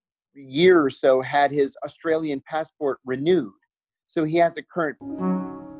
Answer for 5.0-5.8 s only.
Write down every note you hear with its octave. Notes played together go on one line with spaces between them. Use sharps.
C#4
D#4
F#3 C#4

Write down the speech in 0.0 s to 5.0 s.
year or so, had his Australian passport renewed. So he has a current